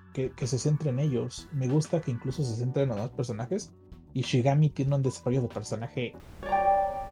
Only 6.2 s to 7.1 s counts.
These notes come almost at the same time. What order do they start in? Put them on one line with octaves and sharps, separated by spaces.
C#5 D5 A#5 G5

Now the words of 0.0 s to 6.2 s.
se centre en ellos. Me gusta que incluso se centre en los dos personajes. Y Shigami tiene un desarrollo de personaje